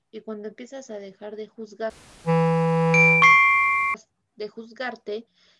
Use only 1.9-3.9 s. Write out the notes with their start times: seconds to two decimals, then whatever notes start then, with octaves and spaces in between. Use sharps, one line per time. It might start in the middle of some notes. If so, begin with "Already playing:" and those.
2.27 E3
2.94 D7
3.22 C#6 C7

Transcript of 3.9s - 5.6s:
de juzgarte,